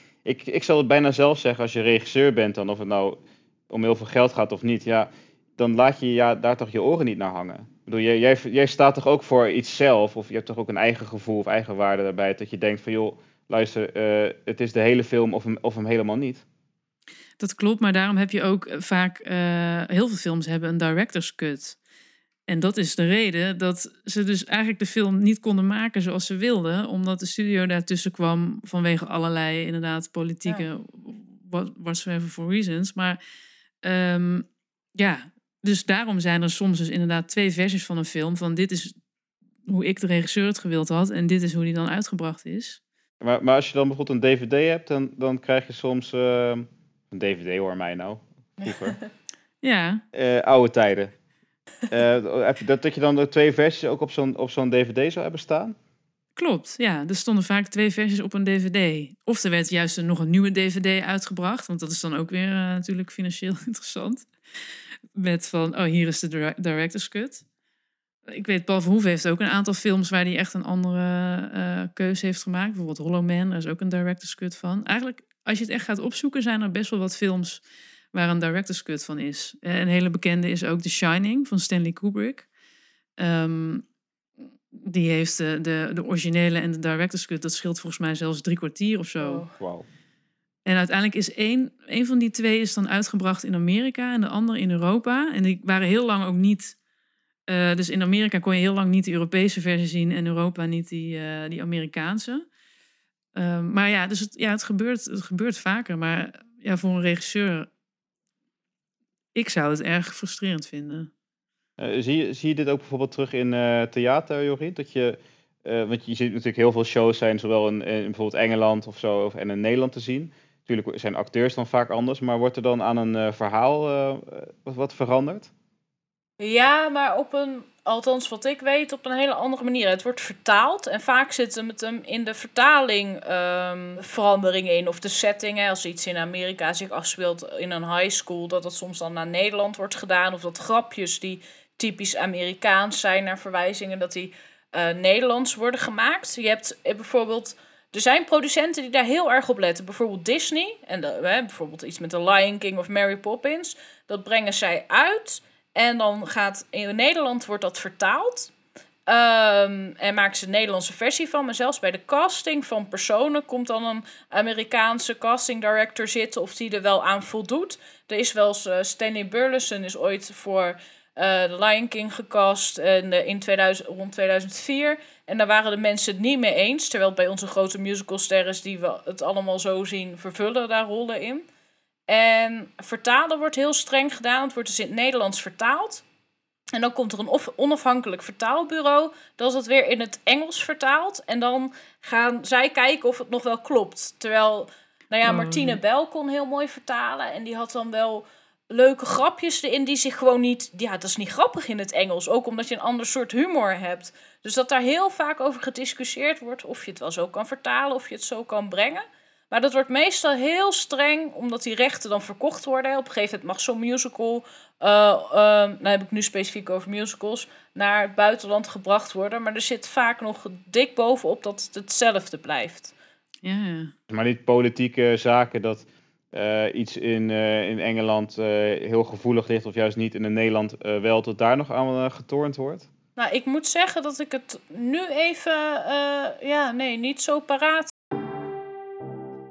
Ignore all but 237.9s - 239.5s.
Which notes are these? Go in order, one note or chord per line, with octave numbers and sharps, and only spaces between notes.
D2 D3 A3 G4
C2 C3 G3 A#3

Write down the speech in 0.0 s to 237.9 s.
ik, ik zal het bijna zelf zeggen, als je regisseur bent, dan of het nou om heel veel geld gaat of niet, ja, dan laat je ja, daar toch je oren niet naar hangen. Ik bedoel, jij, jij, staat toch ook voor iets zelf, of je hebt toch ook een eigen gevoel of eigen waarde daarbij, dat je denkt van joh, luister, eh, het is de hele film of hem, of hem helemaal niet. Dat klopt, maar daarom heb je ook vaak, eh, heel veel films hebben een director's cut. En dat is de reden dat ze dus eigenlijk de film niet konden maken zoals ze wilden, omdat de studio daartussen kwam vanwege allerlei inderdaad politieke, what, whatsoever for reasons. Maar ehm, ja, dus daarom zijn er soms dus inderdaad twee versies van een film. Van dit is hoe ik de regisseur het gewild had en dit is hoe die dan uitgebracht is. Maar, maar als je dan bijvoorbeeld een DVD hebt, dan, dan krijg je soms eh, een DVD hoor mij nou, vroeger. Ja, Eh, oude tijden. Eh, dat, dat je dan de twee versies ook op zo'n op zo'n DVD zou hebben staan? Klopt, ja. Er stonden vaak twee versies op een DVD. Of er werd juist nog een nieuwe DVD uitgebracht, want dat is dan ook weer eh, natuurlijk financieel interessant. Met van, oh, hier is de dire- director's cut. Ik weet, Paul Verhoeven heeft ook een aantal films waar hij echt een andere eh, keuze heeft gemaakt. Bijvoorbeeld Hollow Man, daar is ook een director's cut van. Eigenlijk, als je het echt gaat opzoeken, zijn er best wel wat films waar een director's cut van is. Een hele bekende is ook The Shining van Stanley Kubrick. Ehm, die heeft de, de, de originele en de director's cut. Dat scheelt volgens mij zelfs drie kwartier of zo. Oh. Wauw. En uiteindelijk is één, één van die twee is dan uitgebracht in Amerika en de andere in Europa. En die waren heel lang ook niet. eh, dus in Amerika kon je heel lang niet de Europese versie zien en in Europa niet die, eh, die Amerikaanse. Ehm, maar ja, dus het, ja, het, gebeurt, het gebeurt vaker. Maar ja, voor een regisseur, ik zou het erg frustrerend vinden. Eh, zie, je, zie je dit ook bijvoorbeeld terug in eh, theater, Jorien? Dat je, eh, want je ziet natuurlijk heel veel shows zijn, zowel in, in bijvoorbeeld Engeland of zo, of, en in Nederland te zien. Natuurlijk zijn acteurs dan vaak anders, maar wordt er dan aan een verhaal eh, wat, wat veranderd? Ja, maar op een, althans wat ik weet, op een hele andere manier. Het wordt vertaald en vaak zitten met hem in de vertaling ehm, veranderingen in. Of de setting, hè, als iets in Amerika zich afspeelt in een high school, dat dat soms dan naar Nederland wordt gedaan. Of dat grapjes die typisch Amerikaans zijn naar verwijzingen, dat die eh, Nederlands worden gemaakt. Je hebt eh, bijvoorbeeld... Er zijn producenten die daar heel erg op letten. Bijvoorbeeld Disney. En hè, bijvoorbeeld iets met The Lion King of Mary Poppins. Dat brengen zij uit. En dan gaat in Nederland wordt dat vertaald. Ehm, en maken ze een Nederlandse versie van. Maar zelfs bij de casting van personen komt dan een Amerikaanse casting director zitten. Of die er wel aan voldoet. Er is wel eens eh, Stanley Burleson is ooit voor eh The Lion King gecast en, eh, in 2000, rond 2004. En daar waren de mensen het niet mee eens. Terwijl bij onze grote musicalsterren die we het allemaal zo zien vervullen daar rollen in. En vertalen wordt heel streng gedaan. Het wordt dus in het Nederlands vertaald. En dan komt er een onafhankelijk vertaalbureau dat het weer in het Engels vertaalt. En dan gaan zij kijken of het nog wel klopt. Terwijl, nou ja, Oh. Martine Bel kon heel mooi vertalen. En die had dan wel leuke grapjes erin die zich gewoon niet... Ja, dat is niet grappig in het Engels. Ook omdat je een ander soort humor hebt. Dus dat daar heel vaak over gediscussieerd wordt... of je het wel zo kan vertalen, of je het zo kan brengen. Maar dat wordt meestal heel streng, omdat die rechten dan verkocht worden. Op een gegeven moment mag zo'n musical, eh eh, nou heb ik nu specifiek over musicals, naar het buitenland gebracht worden. Maar er zit vaak nog dik bovenop dat het hetzelfde blijft. Ja, ja. Maar niet politieke zaken dat eh, iets in, eh, in Engeland eh, heel gevoelig ligt of juist niet in Nederland eh, wel, dat daar nog aan getornd wordt? Nou, ik moet zeggen dat ik het nu even, eh, ja, nee, niet zo paraat